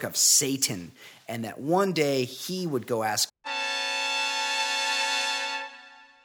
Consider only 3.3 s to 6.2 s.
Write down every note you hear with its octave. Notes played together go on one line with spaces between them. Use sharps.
B3 C#4 A5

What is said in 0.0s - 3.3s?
of Satan, and that one day he would go ask